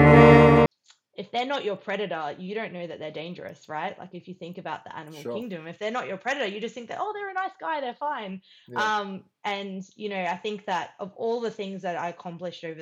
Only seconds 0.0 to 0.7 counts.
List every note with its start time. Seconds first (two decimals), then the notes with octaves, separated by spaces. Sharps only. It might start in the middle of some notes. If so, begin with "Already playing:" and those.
Already playing: D#2 D3
0.10 A#3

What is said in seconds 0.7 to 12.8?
if they're not your predator, you don't know that they're dangerous, right? Like if you think about the animal sure. kingdom, if they're not your predator, you just think that oh, they're a nice guy, they're fine. Yeah. Um, and you know, I think that of all the things that I accomplished over